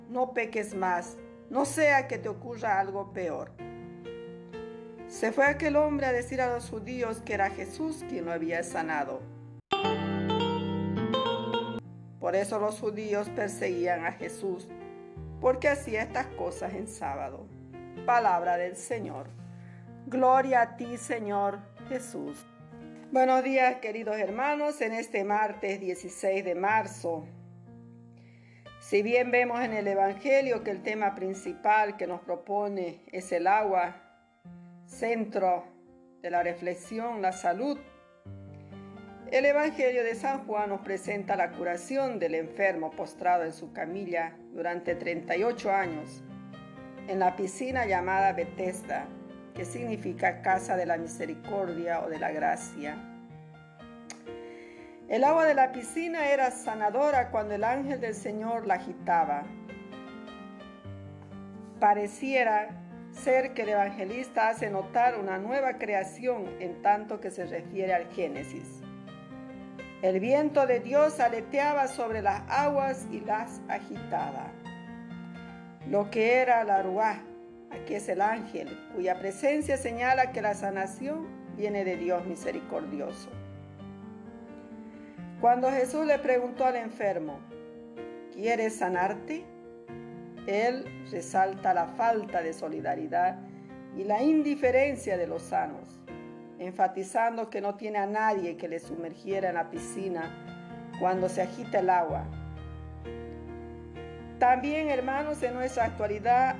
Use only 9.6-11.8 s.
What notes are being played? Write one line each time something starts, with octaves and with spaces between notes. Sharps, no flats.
G4
G2 E3 G3 A4
A4
A#4
A#2 A3
C5
A#4
A#4